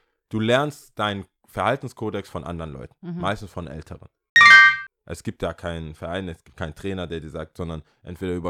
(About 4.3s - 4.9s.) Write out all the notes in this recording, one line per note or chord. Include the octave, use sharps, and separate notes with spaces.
D6 G6 A#6 C7